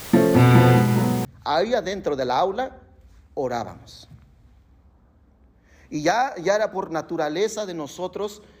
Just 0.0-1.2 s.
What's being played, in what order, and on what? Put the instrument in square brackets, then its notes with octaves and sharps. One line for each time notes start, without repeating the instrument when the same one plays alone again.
[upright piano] F3 A3 C#4
[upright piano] F2 [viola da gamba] B2
[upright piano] F3 B3
G#2
F#3 B3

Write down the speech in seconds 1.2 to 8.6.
ahí adentro del aula, orábamos. Y ya, ya era por naturaleza de nosotros